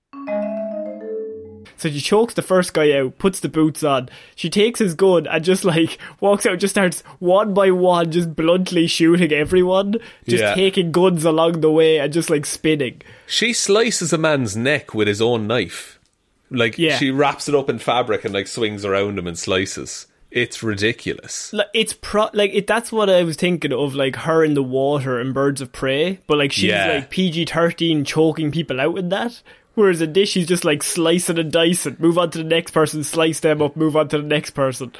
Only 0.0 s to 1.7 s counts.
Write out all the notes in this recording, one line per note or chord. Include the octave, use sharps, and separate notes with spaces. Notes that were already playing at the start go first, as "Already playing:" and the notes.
C#4
G#3 D#5
C#4 E5
A3 E5
D#4 D#5
A3 C5
E4 A4
C#4
F#2
G#3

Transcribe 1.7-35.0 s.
So she chokes the first guy out, puts the boots on. She takes his gun and just like walks out, just starts one by one, just bluntly shooting everyone, just Yeah. taking guns along the way, and just like spinning. she slices a man's neck with his own knife. Like Yeah. she wraps it up in fabric and like swings around him and slices. It's ridiculous. Like it's pro like it. That's what I was thinking of, like her in the water and Birds of Prey. But like she's Yeah. like PG thirteen, choking people out in that. Whereas in this, she's just like slicing and dicing. Move on to the next person, slice them up. Move on to the next person.